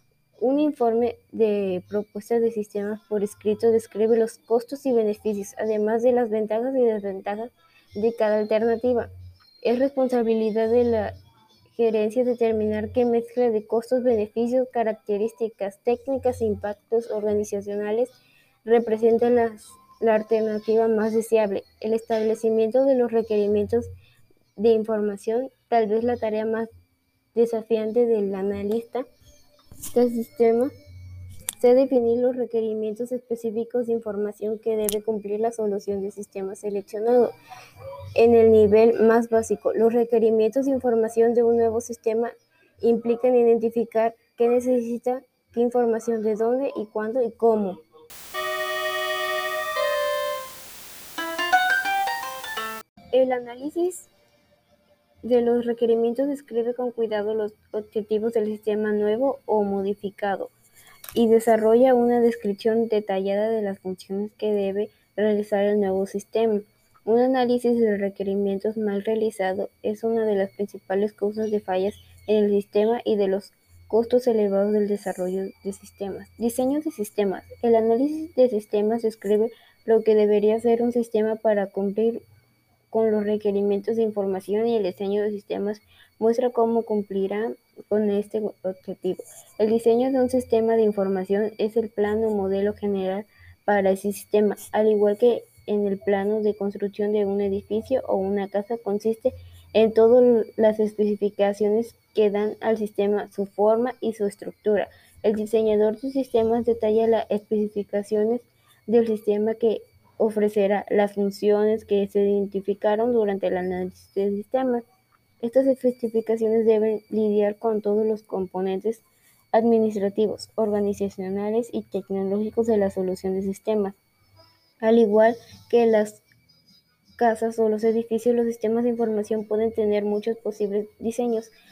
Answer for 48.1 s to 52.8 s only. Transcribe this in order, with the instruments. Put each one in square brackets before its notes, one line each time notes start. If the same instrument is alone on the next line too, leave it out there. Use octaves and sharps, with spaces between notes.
[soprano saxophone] F#4 [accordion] D#5 [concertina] D6
[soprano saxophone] C5 [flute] D5
[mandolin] E4
F4
F#5
G6
G4
A#5
C5
A5
A3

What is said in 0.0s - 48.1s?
Un informe de propuestas de sistemas por escrito describe los costos y beneficios, además de las ventajas y desventajas de cada alternativa. Es responsabilidad de la gerencia determinar qué mezcla de costos, beneficios, características técnicas e impactos organizacionales representa la alternativa más deseable. El establecimiento de los requerimientos de información, tal vez la tarea más desafiante del analista del sistema se definir los requerimientos específicos de información que debe cumplir la solución del sistema seleccionado. En el nivel más básico, los requerimientos de información de un nuevo sistema implican identificar qué necesita, qué información, de dónde y cuándo y cómo.